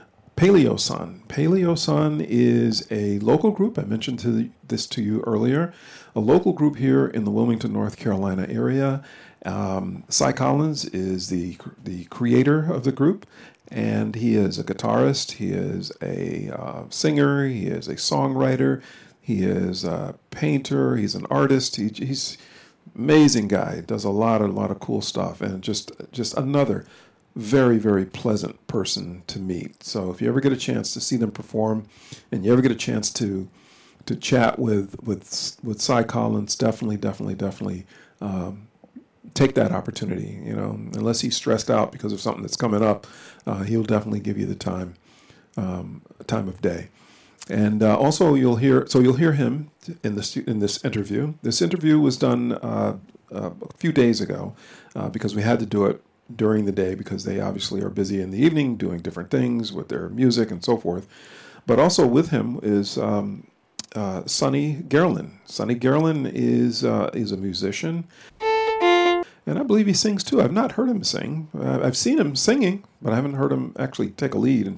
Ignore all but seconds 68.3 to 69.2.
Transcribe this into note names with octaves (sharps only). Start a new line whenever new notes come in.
A4
F4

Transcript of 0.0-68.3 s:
Paleo Sun. Paleo Sun is a local group. I mentioned to the, this to you earlier. A local group here in the Wilmington, North Carolina area. Um, Cy Collins is the the creator of the group, and he is a guitarist. He is a uh, singer. He is a songwriter. He is a painter. He's an artist. He, he's amazing guy. Does a lot, a lot of cool stuff, and just just another very, very pleasant person to meet. So if you ever get a chance to see them perform, and you ever get a chance to to chat with with with Cy Collins, definitely, definitely, definitely um, take that opportunity. You know, unless he's stressed out because of something that's coming up, uh, he'll definitely give you the time um, time of day. And uh, also, you'll hear so you'll hear him in this in this interview. This interview was done uh, uh a few days ago uh, because we had to do it during the day because they obviously are busy in the evening doing different things with their music and so forth. But also with him is um, uh, Sonny Gerlin. Sonny Gerlin is is a musician,